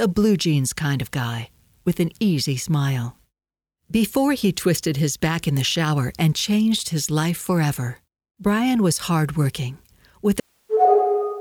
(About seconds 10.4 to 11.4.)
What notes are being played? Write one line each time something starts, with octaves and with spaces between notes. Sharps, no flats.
A4
F#5
G#4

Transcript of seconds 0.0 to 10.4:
a blue jeans kind of guy, with an easy smile. Before he twisted his back in the shower and changed his life forever, Brian was hardworking, with